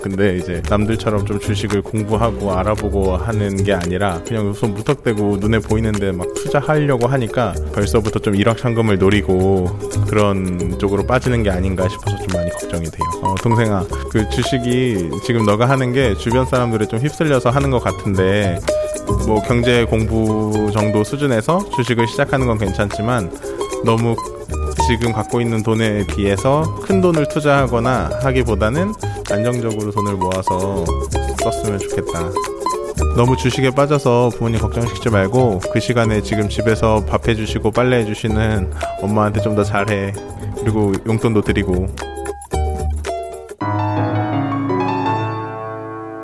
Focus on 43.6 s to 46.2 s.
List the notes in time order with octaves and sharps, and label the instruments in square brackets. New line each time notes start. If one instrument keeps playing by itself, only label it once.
[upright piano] G#2 [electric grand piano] B5
[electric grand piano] A5
[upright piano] A1 [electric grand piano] G#5
[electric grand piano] F#5
[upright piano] C#3 [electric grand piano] F5
[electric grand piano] C#6
[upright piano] F#3 [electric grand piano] B5
[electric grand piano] G#5
A5
[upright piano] A2 [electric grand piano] A5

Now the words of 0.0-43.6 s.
근데 이제 남들처럼 좀 주식을 공부하고 알아보고 하는 게 아니라 그냥 우선 무턱대고 눈에 보이는데 막 투자하려고 하니까 벌써부터 좀 일확천금을 노리고 그런 쪽으로 빠지는 게 아닌가 싶어서 좀 많이 걱정이 돼요. 어, 동생아, 그 주식이 지금 너가 하는 게 주변 사람들에 좀 휩쓸려서 하는 것 같은데 뭐 경제 공부 정도 수준에서 주식을 시작하는 건 괜찮지만 너무 지금 갖고 있는 돈에 비해서 큰 돈을 투자하거나 하기보다는 안정적으로 돈을 모아서 썼으면 좋겠다. 너무 주식에 빠져서 부모님 걱정시키지 말고 그 시간에 지금 집에서 밥 해주시고 빨래 해주시는 엄마한테 좀 더 잘해. 그리고 용돈도 드리고